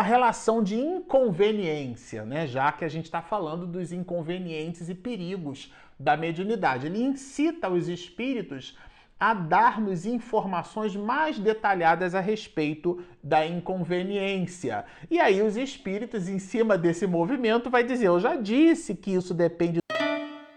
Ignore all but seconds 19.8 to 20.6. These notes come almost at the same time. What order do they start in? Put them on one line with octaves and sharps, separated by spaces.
D#5 E5 D4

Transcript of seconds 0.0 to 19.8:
relação de inconveniência, né? já que a gente está falando dos inconvenientes e perigos da mediunidade. Ele incita os espíritos a dar-nos informações mais detalhadas a respeito da inconveniência. E aí os espíritos, em cima desse movimento, vai dizer: "Eu já disse que isso depende